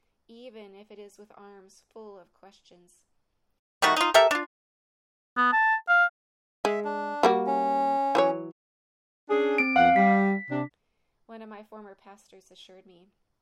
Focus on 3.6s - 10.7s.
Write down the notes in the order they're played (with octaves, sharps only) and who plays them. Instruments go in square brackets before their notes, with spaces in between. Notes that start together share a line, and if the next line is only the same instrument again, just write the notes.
[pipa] D#3 G3 A3 F#4
D#4 F4
G4 A4 A#4 E5
D4 F4
[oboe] B3
A5
F5
[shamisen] G#3 [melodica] E5
[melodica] D4
[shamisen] G3 A#3 F#4
[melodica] C#4
[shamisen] E3 F#3 C#5
[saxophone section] C#4 D4 G#4
[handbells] C4 D7
[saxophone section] F2 B3 F#5 [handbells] F5
[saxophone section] G3 [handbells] B6
[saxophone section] C3 D4